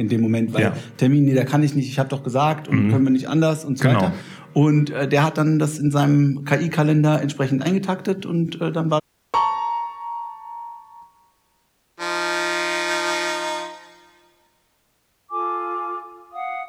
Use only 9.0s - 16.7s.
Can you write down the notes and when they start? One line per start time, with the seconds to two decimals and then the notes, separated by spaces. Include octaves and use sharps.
9.34 A5 A#5 C#6
12.00 F3 D#4
15.31 F4 A4 G#5 D6
16.33 F5 F#5 D#6